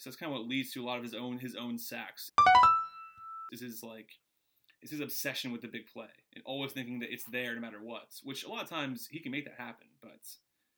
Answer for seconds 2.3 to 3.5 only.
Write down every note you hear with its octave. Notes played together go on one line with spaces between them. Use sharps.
D6
F#5
B5
E6